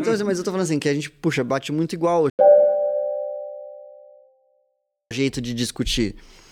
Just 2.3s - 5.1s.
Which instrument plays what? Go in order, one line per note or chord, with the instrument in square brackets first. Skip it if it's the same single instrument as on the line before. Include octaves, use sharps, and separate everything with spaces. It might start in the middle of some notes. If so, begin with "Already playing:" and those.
[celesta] C5 D5 G5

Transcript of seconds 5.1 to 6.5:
jeito de discutir.